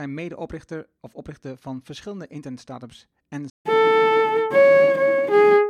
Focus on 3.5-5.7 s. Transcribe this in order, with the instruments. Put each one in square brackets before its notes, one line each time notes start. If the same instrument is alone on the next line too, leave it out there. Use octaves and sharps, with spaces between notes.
[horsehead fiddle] A4
C#5
C#5
G#4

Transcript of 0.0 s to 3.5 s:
hij medeoprichter of oprichter van verschillende internet-startups en